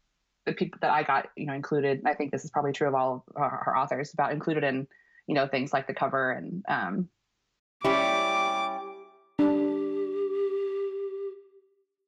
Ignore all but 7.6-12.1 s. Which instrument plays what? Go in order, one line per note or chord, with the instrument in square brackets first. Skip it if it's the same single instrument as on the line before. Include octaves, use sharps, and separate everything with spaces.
[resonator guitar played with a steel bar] G3 C#4 E4 [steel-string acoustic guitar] G4 [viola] D6
[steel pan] D4 [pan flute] G4